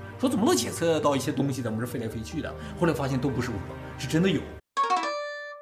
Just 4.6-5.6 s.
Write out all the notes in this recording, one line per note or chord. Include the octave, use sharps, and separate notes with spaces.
C#5
A#4
F#4
E4
D5